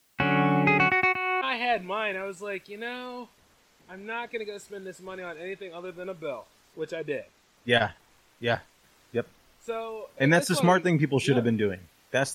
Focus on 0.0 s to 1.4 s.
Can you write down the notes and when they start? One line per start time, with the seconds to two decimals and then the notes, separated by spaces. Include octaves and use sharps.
0.20 D3 F#3 C#4 F#4
0.67 G#4
0.80 F#4
0.92 F#4
1.03 F#4
1.15 F#4